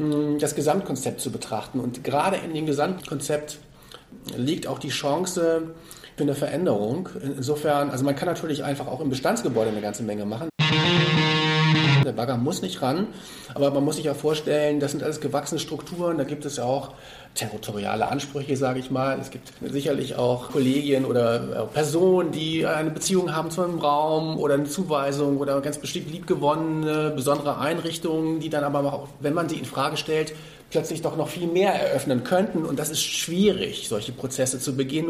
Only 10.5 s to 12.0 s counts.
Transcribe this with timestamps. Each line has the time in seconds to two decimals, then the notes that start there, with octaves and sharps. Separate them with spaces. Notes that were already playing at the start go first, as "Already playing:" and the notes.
10.60 D#3
10.72 D#3
10.85 F3
10.97 D#3
11.17 D#3
11.75 D#3
11.84 C#3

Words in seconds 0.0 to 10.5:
das Gesamtkonzept zu betrachten. Und gerade in dem Gesamtkonzept liegt auch die Chance, für eine Veränderung. Insofern, also man kann natürlich einfach auch im Bestandsgebäude eine ganze Menge machen.